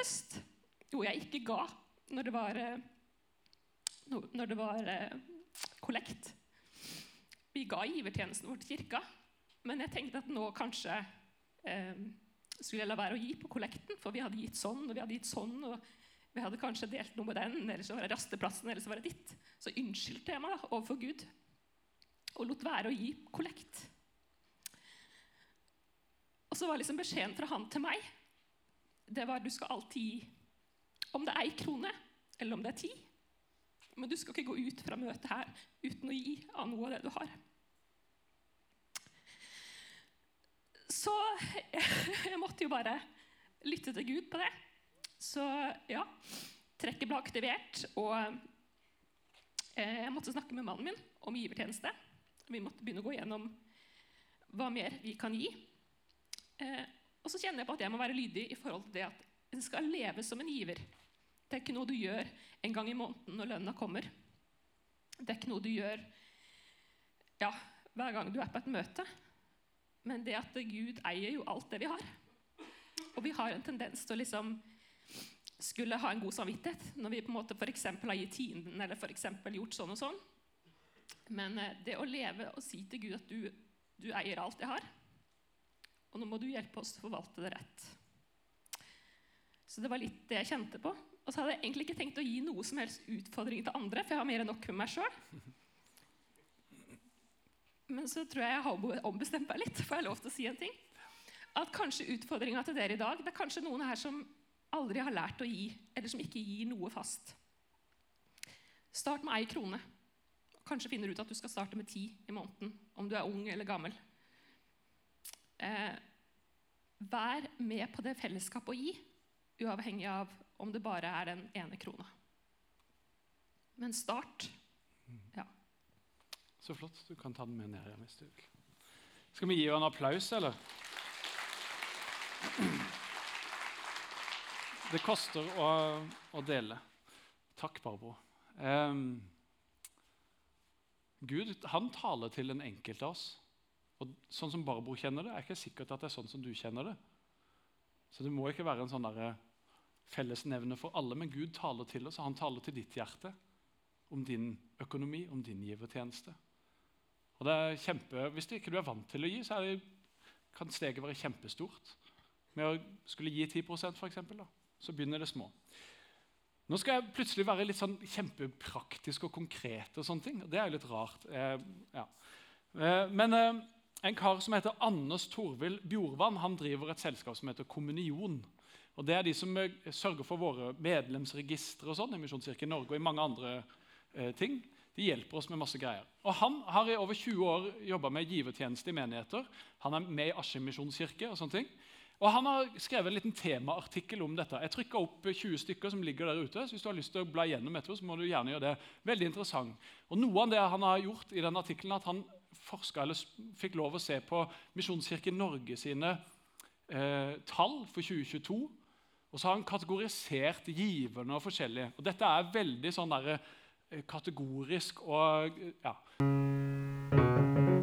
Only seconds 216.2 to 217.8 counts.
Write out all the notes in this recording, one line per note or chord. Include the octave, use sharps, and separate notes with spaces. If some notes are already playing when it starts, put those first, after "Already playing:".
Already playing: C#3
C#3
B2
C#3
C#3
F#3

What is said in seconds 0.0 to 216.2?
høst hvor jeg ikke ga når det var, eh, når det var eh, kollekt. Vi ga givertjenesten vår til kirka, men jeg tenkte at nå kanskje eh, skulle jeg la være å gi på kollekten, for vi hadde gitt sånn og vi hadde gitt sånn. og vi hadde kanskje delt noe med den, eller så var det rasteplassen, eller så var det ditt. Så unnskyldte jeg meg overfor Gud og lot være å gi kollekt. Og så var liksom beskjeden fra han til meg det var du skal alltid gi. Om det er ei krone, eller om det er ti. Men du skal ikke gå ut fra møtet her uten å gi av noe av det du har. Så jeg måtte jo bare lytte til Gud på det. Så ja, trekket ble aktivert, og eh, jeg måtte snakke med mannen min om givertjeneste. Vi måtte begynne å gå gjennom hva mer vi kan gi. Eh, og så kjenner jeg på at jeg må være lydig i forhold til det at en skal leve som en giver. Det er ikke noe du gjør en gang i måneden når lønna kommer. Det er ikke noe du gjør ja, hver gang du er på et møte. Men det at Gud eier jo alt det vi har. Og vi har en tendens til å liksom skulle ha en god samvittighet når vi på en måte for har gitt tienden eller for gjort sånn og sånn. Men eh, det å leve og si til Gud at du, du eier alt jeg har, og nå må du hjelpe oss til å forvalte det rett. Så det var litt det jeg kjente på. Og så hadde jeg egentlig ikke tenkt å gi noe som helst utfordring til andre, for jeg har mer enn nok med meg sjøl. Men så tror jeg jeg har ombestemt meg litt. Får jeg lov til å si en ting? At kanskje utfordringa til dere i dag Det er kanskje noen her som aldri har lært å gi, eller som ikke gir noe fast. Start med ei krone. Kanskje finner du ut at du skal starte med ti i måneden om du er ung eller gammel. Eh, vær med på det fellesskapet å gi, uavhengig av om det bare er den ene krona. Men start. Ja. Så flott. Du kan ta den med ned igjen du vil. Skal vi gi henne en applaus, eller? Det koster å, å dele. Takk, Barbro. Um, Gud han taler til den enkelte av oss. Og Sånn som Barbro kjenner det, er ikke sikkert at det er sånn som du kjenner det. Så det må ikke være en sånn fellesnevne for alle, men Gud taler til oss, og han taler til ditt hjerte om din økonomi, om din givertjeneste. Og det er kjempe, Hvis du ikke er vant til å gi, så det, kan steget være kjempestort. Med å skulle gi 10% for eksempel, da så begynner det små. Nå skal jeg plutselig være litt sånn kjempepraktisk og konkret. og sånne ting. Det er jo litt rart. Eh, ja. eh, men eh, en kar som heter Anders Torvild Bjorvann, han driver et selskap som heter Kommunion. Og Det er de som eh, sørger for våre medlemsregistre og sånn, i Misjonskirken Norge og i mange andre eh, ting. De hjelper oss med masse greier. Og Han har i over 20 år jobba med givertjeneste i menigheter. Han er med i Askim misjonskirke. og sånne ting. Og Han har skrevet en liten temaartikkel om dette. Jeg trykka opp 20 stykker som ligger der ute. så hvis du har lyst til å bla gjennom etterpå, så må du gjerne gjøre det. Veldig interessant. Og Noe av det han har gjort i den artikkelen, at han forska eller fikk lov å se på Misjonskirken Norge sine eh, tall for 2022. Og så har han kategorisert giverne og forskjellige. Og Dette er veldig sånn der, eh, kategorisk og ja,